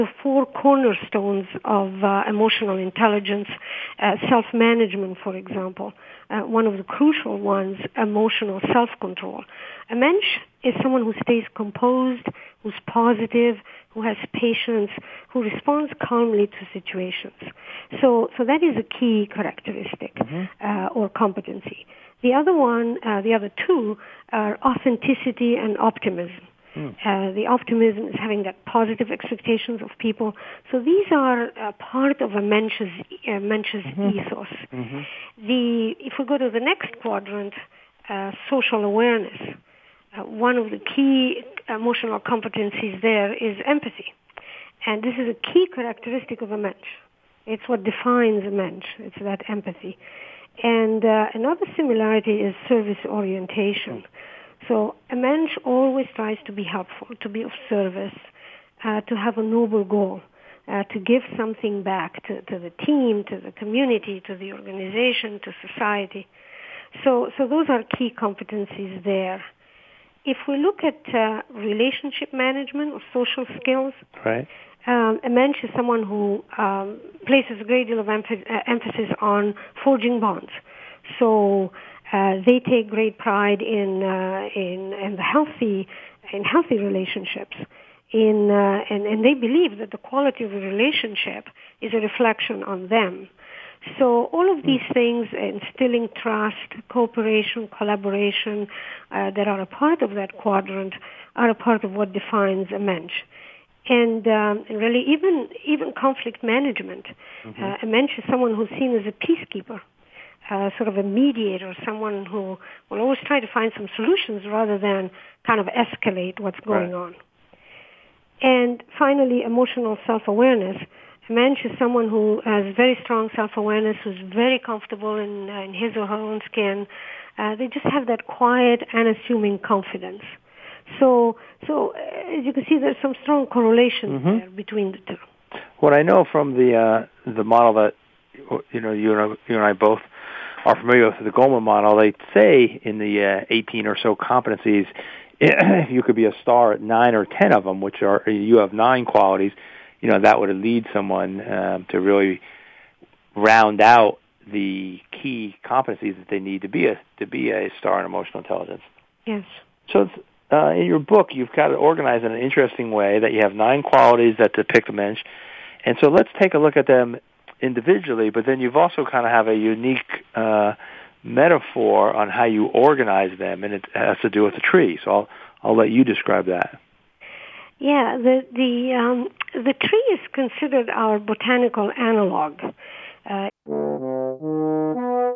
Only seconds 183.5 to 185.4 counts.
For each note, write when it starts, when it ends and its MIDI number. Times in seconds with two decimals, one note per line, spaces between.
183.68 183.94 38
183.98 184.31 48
184.41 184.90 51
184.94 185.29 59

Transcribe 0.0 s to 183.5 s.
the four cornerstones of uh, emotional intelligence, uh, self-management, for example, uh, one of the crucial ones, emotional self-control. A mensch is someone who stays composed, who's positive, who has patience, who responds calmly to situations. So, so that is a key characteristic mm-hmm. uh, or competency. The other one, uh, the other two, are authenticity and optimism. Mm. Uh, the optimism is having that positive expectations of people. So these are uh, part of a mensch's, uh, mensch's mm-hmm. ethos. Mm-hmm. The, if we go to the next quadrant, uh, social awareness, uh, one of the key emotional competencies there is empathy. And this is a key characteristic of a mensch. It's what defines a mensch. It's that empathy. And uh, another similarity is service orientation. Mm. So a mensch always tries to be helpful, to be of service, uh, to have a noble goal, uh, to give something back to, to the team, to the community, to the organization, to society. So, so those are key competencies there. If we look at uh, relationship management or social skills, right. Um, a mensch is someone who um, places a great deal of emph- uh, emphasis on forging bonds. So uh, they take great pride in, uh, in in the healthy in healthy relationships, in, uh, and, and they believe that the quality of a relationship is a reflection on them. So all of these things, instilling trust, cooperation, collaboration, uh, that are a part of that quadrant, are a part of what defines a mensch. And, um, and really, even even conflict management. Mm-hmm. Uh, a mensch is someone who's seen as a peacekeeper, uh, sort of a mediator, someone who will always try to find some solutions rather than kind of escalate what's going Right. on. And finally, emotional self-awareness. A mensch is someone who has very strong self-awareness, who's very comfortable in, uh, in his or her own skin. Uh, they just have that quiet, unassuming confidence. So, so uh, as you can see, there's some strong correlation Mhm. there between the two. What I know from the uh, the model that you know you and I, you and I both are familiar with the Goleman model, they say in the uh, 18 or so competencies, you could be a star at nine or ten of them, which are you have nine qualities. You know that would lead someone um, to really round out the key competencies that they need to be a to be a star in emotional intelligence. Yes. So uh, in your book, you've got it organized in an interesting way that you have nine qualities that depict a mensch. And so let's take a look at them individually, but then you've also kind of have a unique uh, metaphor on how you organize them, and it has to do with the tree. So I'll, I'll let you describe that. Yeah, the the um, the tree is considered our botanical analog, uh,